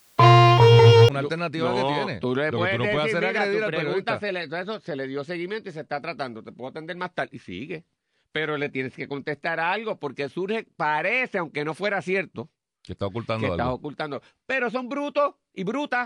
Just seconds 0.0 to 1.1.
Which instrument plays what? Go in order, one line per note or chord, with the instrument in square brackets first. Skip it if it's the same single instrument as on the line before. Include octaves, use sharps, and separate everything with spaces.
[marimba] B2 [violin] F4
[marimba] A#2 [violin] A#4
[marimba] A2